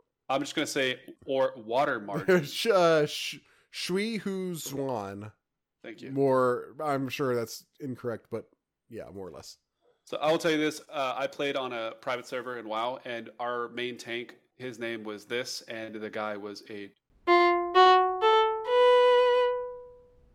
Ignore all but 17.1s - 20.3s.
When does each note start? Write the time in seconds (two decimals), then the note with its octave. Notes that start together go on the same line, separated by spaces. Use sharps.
17.28 F4
17.75 F#4
18.21 A4
18.69 B4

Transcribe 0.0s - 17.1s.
I'm just going to say or water margin. Uh, Shui Hu Zwan. Thank you. More, I'm sure that's incorrect, but yeah, more or less. So I will tell you this: uh, I played on a private server in WoW, and our main tank, his name was this, and the guy was a